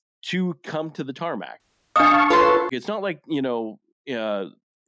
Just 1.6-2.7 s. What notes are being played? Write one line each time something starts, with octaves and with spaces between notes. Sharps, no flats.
D4 F5 A5 C#6 D#6
F4 A4 B4 C#5 A5 C6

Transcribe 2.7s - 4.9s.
It's not like, you know, uh,